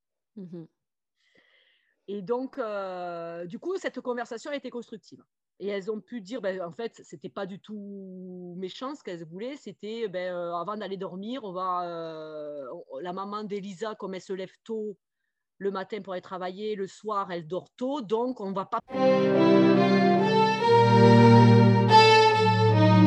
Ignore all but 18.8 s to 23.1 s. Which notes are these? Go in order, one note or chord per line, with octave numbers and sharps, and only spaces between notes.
C3 D#3 G3 C4
E4
F4
A4
A#2 G3 A#4
A4
A2 F#3 A4
D#4